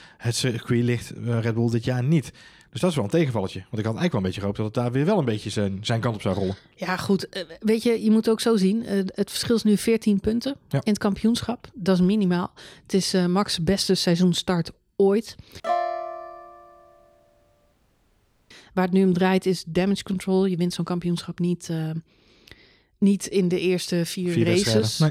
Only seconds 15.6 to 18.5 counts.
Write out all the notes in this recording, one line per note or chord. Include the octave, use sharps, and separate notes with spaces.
F4 D5 E5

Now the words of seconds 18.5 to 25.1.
Waar het nu om draait is damage control. Je wint zo'n kampioenschap niet, uh, niet in de eerste vier, races.